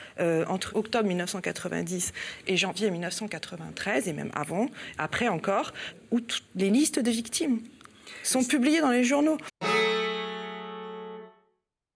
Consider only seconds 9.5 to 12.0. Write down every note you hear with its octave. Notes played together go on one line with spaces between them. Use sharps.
F#3 A3 G#4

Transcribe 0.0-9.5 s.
euh, entre octobre 1990 et janvier 1993, et même avant, après encore, où toutes les listes de victimes sont publiés dans les journaux.